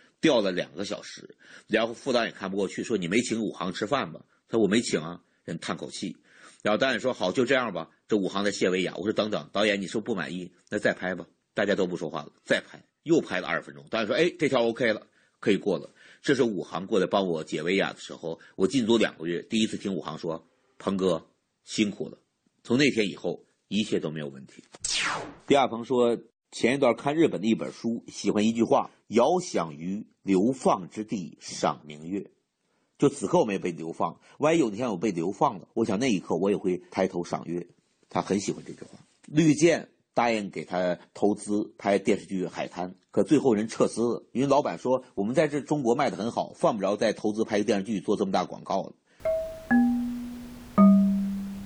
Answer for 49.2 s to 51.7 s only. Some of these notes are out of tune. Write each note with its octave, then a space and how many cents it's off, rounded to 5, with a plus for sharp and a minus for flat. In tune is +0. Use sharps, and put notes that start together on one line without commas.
E5 -40
B3 -35
G3 +5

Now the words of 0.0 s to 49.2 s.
吊了两个小时。然后副导演看不过去，说：‘你没请武行吃饭吧？’他说：‘我没请啊。’人叹口气。”然后导演说：“好，就这样吧。”这武行在谢维亚，我说：“等等，导演，你是不是不满意？那再拍吧。”大家都不说话了，再拍，又拍了二十分钟。导演说：“哎，这条 OK 了，可以过了。”这是武行过来帮我解维亚的时候，我进组两个月，第一次听武行说：“鹏哥辛苦了。”从那天以后，一切都没有问题。李亚鹏说：“前一段看日本的一本书，喜欢一句话：‘遥想于流放之地赏明月。’”就此刻我没有被流放，万一有一天我被流放了，我想那一刻我也会抬头赏月。他很喜欢这句话。绿箭答应给他投资拍电视剧《海滩》，可最后人撤资了，因为老板说我们在这中国卖的很好，犯不着再投资拍个电视剧做这么大广告了。